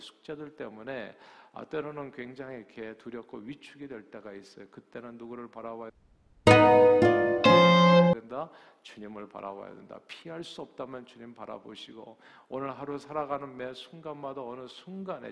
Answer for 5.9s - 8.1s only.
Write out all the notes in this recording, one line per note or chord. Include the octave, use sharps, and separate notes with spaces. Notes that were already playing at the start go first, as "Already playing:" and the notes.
B3 D#4 B4
F4 D5
F3 C#4 C5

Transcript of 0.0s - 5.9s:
숙제들 때문에 아, 때로는 굉장히 이렇게 두렵고 위축이 될 때가 있어요. 그때는 누구를 바라봐야